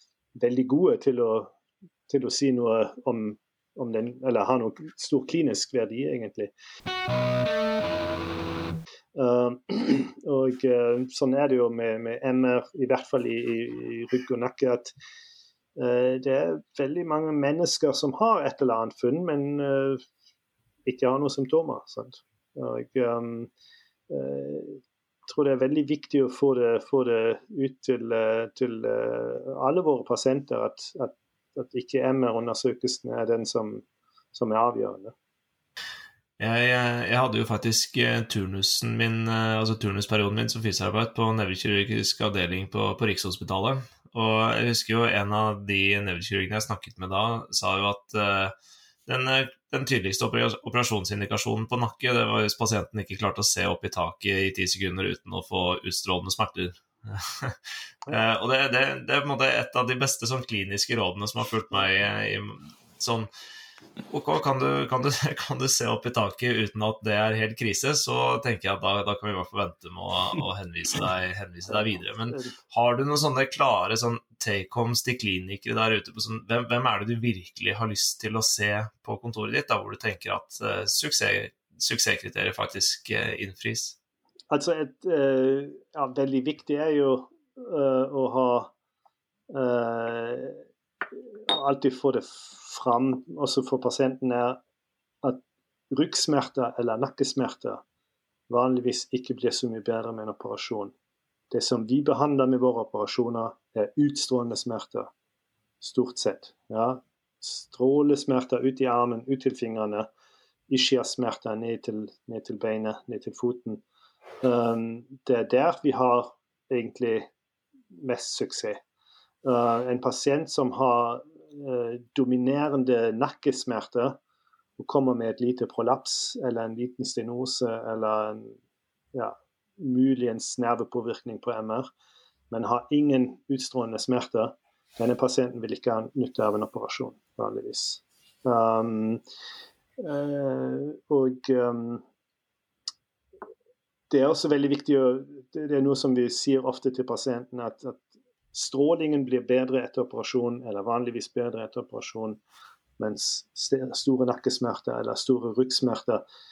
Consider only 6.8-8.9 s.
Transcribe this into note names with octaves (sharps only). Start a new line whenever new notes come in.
F#4
B1 B3 D#5
A3
F2 E3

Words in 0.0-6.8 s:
veldig gode til å, til å si noe om, om, den, eller har noe stor klinisk verdi, egentlig.